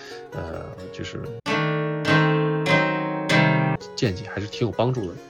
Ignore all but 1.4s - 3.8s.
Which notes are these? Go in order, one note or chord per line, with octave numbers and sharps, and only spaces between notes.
D#3 A3 D4
D#3 A3 C4 D#4
F#3 C4 D#4
C3 D#3 G3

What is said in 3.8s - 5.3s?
见解还是挺有帮助的。